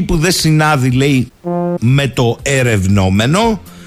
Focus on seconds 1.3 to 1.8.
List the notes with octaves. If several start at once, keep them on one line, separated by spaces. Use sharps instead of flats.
F3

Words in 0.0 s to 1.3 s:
που δεν συνάδει λέει